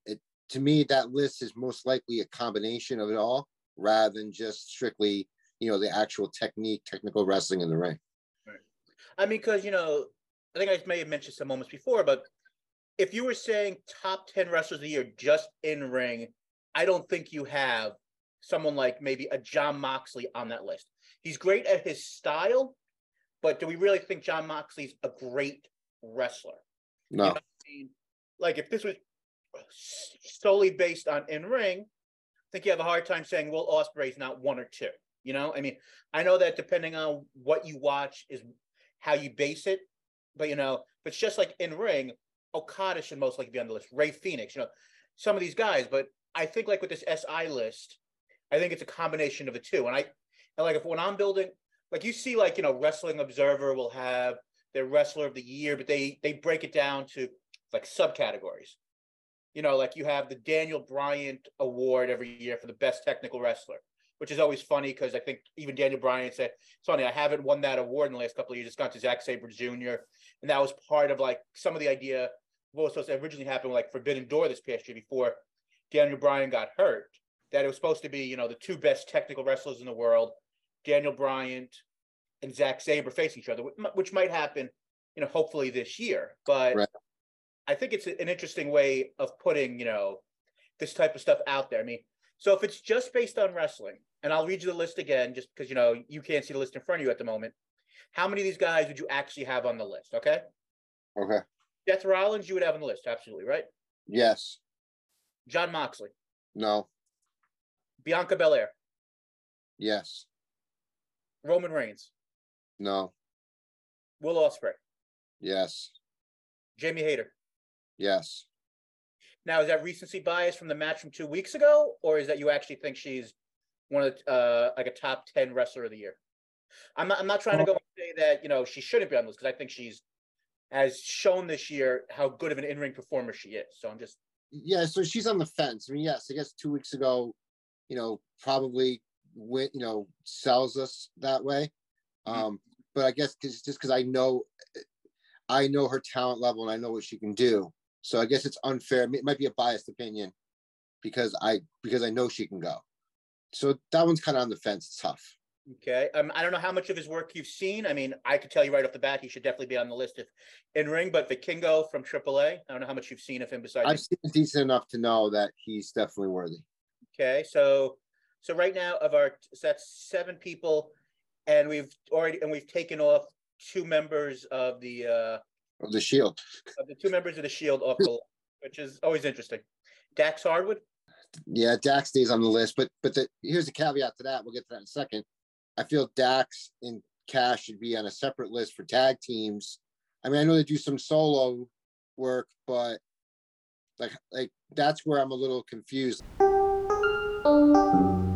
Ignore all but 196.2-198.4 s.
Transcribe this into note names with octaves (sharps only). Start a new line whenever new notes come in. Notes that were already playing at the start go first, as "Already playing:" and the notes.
G4
G#4
F6
D4
G4
F#2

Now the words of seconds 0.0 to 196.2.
It to me that list is most likely a combination of it all rather than just strictly you know the actual technique, technical wrestling in the ring. Right. I mean, because you know, I think I may have mentioned some moments before, but if you were saying top 10 wrestlers of the year just in ring, I don't think you have someone like maybe a Jon Moxley on that list. He's great at his style, but do we really think Jon Moxley's a great wrestler? No. You know I mean? Like if this was solely based on in ring, I think you have a hard time saying, well, Ospreay's not one or two. You know, I mean, I know that depending on what you watch is how you base it, but you know, but it's just like in ring, Okada should most likely be on the list. Rey Fénix, you know, some of these guys. But I think like with this SI list, I think it's a combination of the two. And I and like if when I'm building, like you see, like you know, Wrestling Observer will have their wrestler of the year, but they they break it down to like subcategories. You know, like you have the Daniel Bryan Award every year for the best technical wrestler, which is always funny because I think even Daniel Bryan said, "It's funny, I haven't won that award in the last couple of years. It's gone to Zack Sabre Jr." And that was part of like some of the idea what was supposed to originally happen like Forbidden Door this past year before Daniel Bryan got hurt. That it was supposed to be, you know, the two best technical wrestlers in the world, Daniel Bryan and Zack Sabre facing each other, which might happen, you know, hopefully this year. But right. I think it's an interesting way of putting, you know, this type of stuff out there. I mean, so if it's just based on wrestling, and I'll read you the list again, just because you know you can't see the list in front of you at the moment. How many of these guys would you actually have on the list? Okay. Okay. Seth Rollins, you would have on the list, absolutely, right? Yes. Jon Moxley. No. Bianca Belair. Yes. Roman Reigns. No. Will Ospreay. Yes. Jamie Hayter. Yes. Now, is that recency bias from the match from two weeks ago, or is that you actually think she's one of the, uh, like a top ten wrestler of the year? I'm not. I'm not trying to go and say that you know she shouldn't be on this because I think she's has shown this year how good of an in-ring performer she is. So I'm just yeah. So she's on the fence. I mean, yes, I guess two weeks ago, you know, probably went, you know, sells us that way. Mm-hmm. Um, but I guess cause, just because I know, I know her talent level and I know what she can do. So I guess it's unfair. It might be a biased opinion because I because I know she can go. So that one's kind of on the fence. It's tough. Okay. Um, I don't know how much of his work you've seen. I mean, I could tell you right off the bat, he should definitely be on the list if in ring, but Vikingo from AAA, I don't know how much you've seen of him besides. I've seen decent enough to know that he's definitely worthy. Okay. So, so right now of our, so that's seven people and we've already, and we've taken off two members of the, uh, of the shield, of the two members of the shield off the, which is always interesting. Dax Harwood. Yeah, Dax stays on the list, but but the, here's a caveat to that. We'll get to that in a second. I feel Dax and Cash should be on a separate list for tag teams. I mean, I know they do some solo work, but like like that's where I'm a little confused.